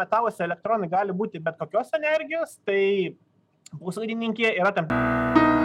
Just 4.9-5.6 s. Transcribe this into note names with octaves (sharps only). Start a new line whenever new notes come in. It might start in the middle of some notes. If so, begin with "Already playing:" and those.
Already playing: C2 B2
D#4